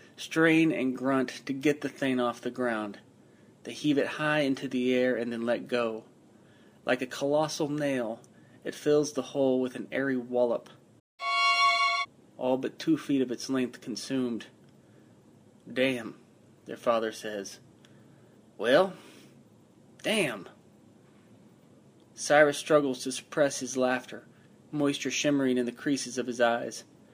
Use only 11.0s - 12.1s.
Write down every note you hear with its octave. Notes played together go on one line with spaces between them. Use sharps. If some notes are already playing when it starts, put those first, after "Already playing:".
F5 C#6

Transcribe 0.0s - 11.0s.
strain and grunt to get the thing off the ground. They heave it high into the air and then let go. Like a colossal nail, it fills the hole with an airy wallop,